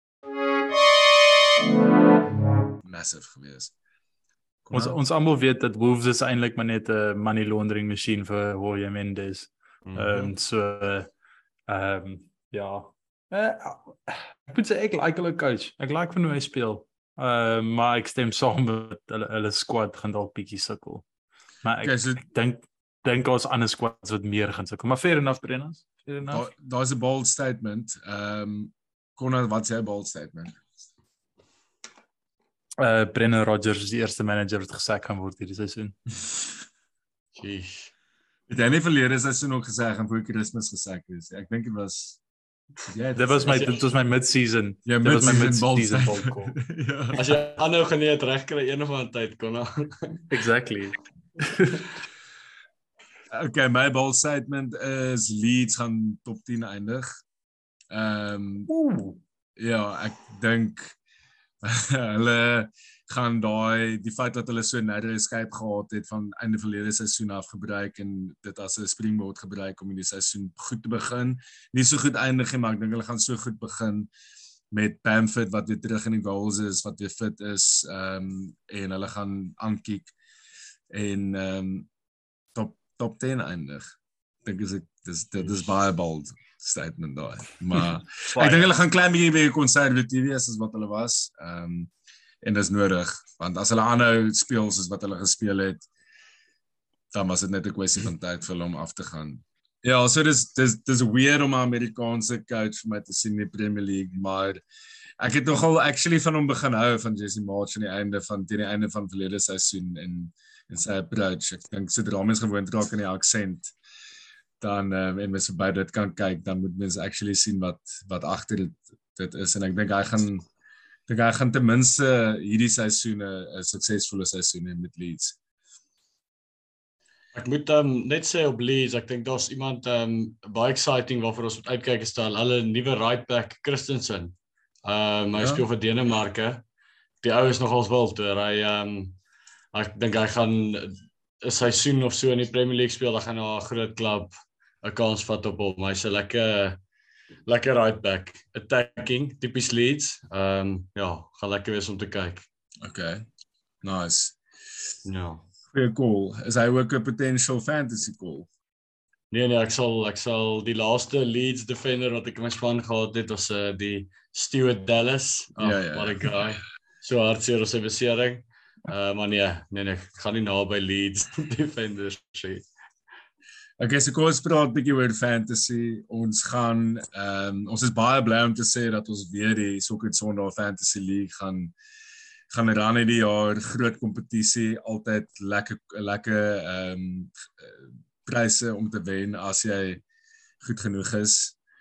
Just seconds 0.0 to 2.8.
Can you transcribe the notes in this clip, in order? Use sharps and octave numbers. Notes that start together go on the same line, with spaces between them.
C#4 G#4
D5 D#5 C6 C#6 D#6
D3 F3 A3 B3
G#2 C#3